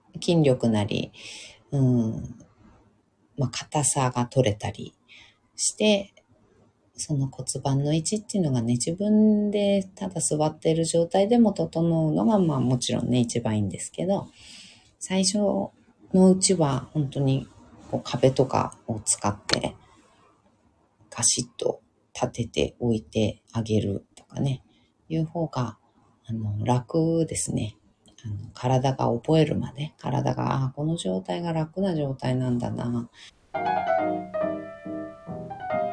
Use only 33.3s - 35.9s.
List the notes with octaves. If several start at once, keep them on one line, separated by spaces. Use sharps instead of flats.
G#2 D#3 F#3 F5 G5
F#5 G#5
F5 G5
E5 F#5
G#2 D#3 F#3 D#5 F5
D#5
G#2 D#3 G3 D5 E5
G#2 D#3 G3
E2 B2 G3
G5
F#5
B2 G3 D#5 F5